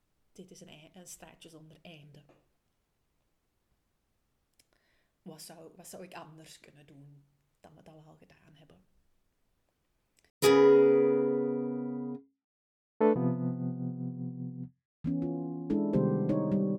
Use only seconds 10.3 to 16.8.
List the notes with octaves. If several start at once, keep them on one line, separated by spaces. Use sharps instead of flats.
C#3 G#3 B3 G#4 A#4 B4
A3 D4 A4 B4
C3 F3 B3
E3 B3 C#4
F4
G#3 D4 E4 A4
C3 D#3 G3 B3 G4 C5
D#4 C#5
G3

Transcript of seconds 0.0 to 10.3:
dit is een, een straatje zonder einde. Wat zou, wat zou ik anders kunnen doen dan we dat al gedaan hebben?